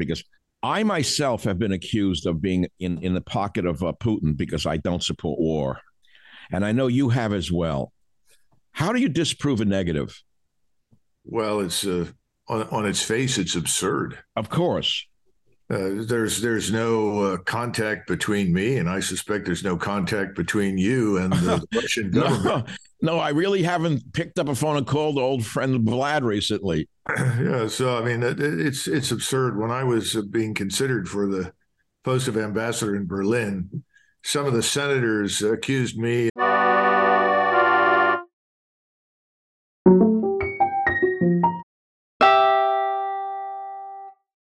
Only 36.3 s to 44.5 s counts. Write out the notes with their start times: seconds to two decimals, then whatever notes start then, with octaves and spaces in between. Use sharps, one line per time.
36.39 G2 B3 F#4 D5
37.53 F4
39.86 F#3
40.00 A3
40.23 G4
40.41 C#7
40.60 G5
40.87 A#6
41.02 F#4
41.21 F3
41.43 A#5
42.21 G4 E5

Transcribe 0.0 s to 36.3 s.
because I myself have been accused of being in, in the pocket of uh, Putin because I don't support war. And I know you have as well. How do you disprove a negative? Well, it's uh, on, on its face, it's absurd. Of course. Uh, there's there's no uh, contact between me, and I suspect there's no contact between you and the Russian government. no, no, I really haven't picked up a phone and called old friend Vlad recently. yeah, so I mean, it, it's it's absurd. When I was uh, being considered for the post of ambassador in Berlin, some of the senators accused me